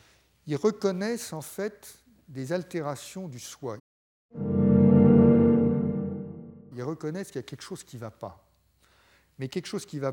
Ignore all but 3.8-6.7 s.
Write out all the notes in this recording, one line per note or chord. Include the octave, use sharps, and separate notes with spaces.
F#1 F2 D3 E3 G3 A#3